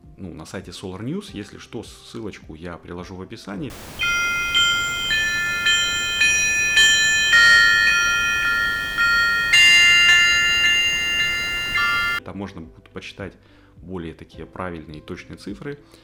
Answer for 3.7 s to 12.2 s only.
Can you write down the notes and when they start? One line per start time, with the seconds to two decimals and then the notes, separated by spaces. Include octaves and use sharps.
3.99 F6 C7 D#7 G7
4.55 F6 C7 D#7 G7
5.11 A6 D#7 G7
5.66 A6 D#7 G7
6.21 A6 D#7 G7
6.76 A6 D#7 G7
7.32 F6 A#6 D#7
7.87 F6 A#6 D#7
8.43 F6 A#6 D#7
8.98 F6 A#6 D#7
9.53 A6 C7 F7
10.08 A6 C7 F7
10.64 A6 C7 F7
11.19 A6 C7 F7
11.75 D6 F6 A6 C7